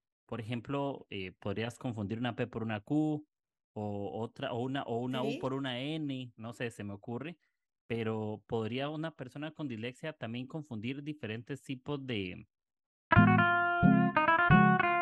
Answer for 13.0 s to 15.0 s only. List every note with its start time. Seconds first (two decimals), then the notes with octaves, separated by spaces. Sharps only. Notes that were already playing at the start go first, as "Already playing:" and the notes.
13.12 E4
13.16 A2 E3 G#3 B3 F4
13.27 F#4
13.38 F4
13.83 C#3 F3 G#3 C4
14.17 D#4
14.28 E4
14.39 F4
14.50 C#3 F3 G#3 F#4
14.80 F#4
14.83 F4